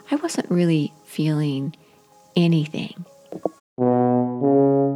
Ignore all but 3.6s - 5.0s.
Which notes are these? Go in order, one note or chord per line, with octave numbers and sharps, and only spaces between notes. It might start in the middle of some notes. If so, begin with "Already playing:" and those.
B2
C#3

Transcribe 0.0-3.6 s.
I wasn't really feeling anything.